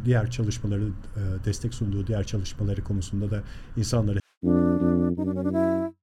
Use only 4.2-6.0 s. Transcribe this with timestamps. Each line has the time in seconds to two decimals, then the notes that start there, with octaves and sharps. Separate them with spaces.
4.43 F2 D4
4.80 F2
5.17 F#2 D#4
5.25 D4
5.35 C#4
5.44 D4
5.52 E4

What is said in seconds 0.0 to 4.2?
diğer çalışmaları e, destek sunduğu diğer çalışmaları konusunda da insanları